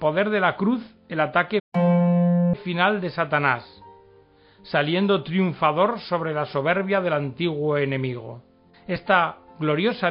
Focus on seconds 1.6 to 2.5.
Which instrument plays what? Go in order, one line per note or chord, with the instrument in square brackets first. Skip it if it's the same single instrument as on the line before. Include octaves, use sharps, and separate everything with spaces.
[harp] F3